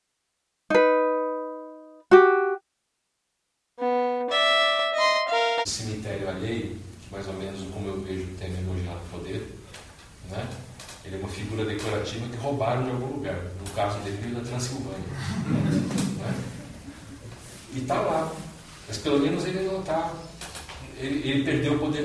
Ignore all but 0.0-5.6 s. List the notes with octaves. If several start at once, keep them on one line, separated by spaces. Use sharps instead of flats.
D#4 B4
F#4 G4
B3
D5 E5
D#5 C6
A#4 F5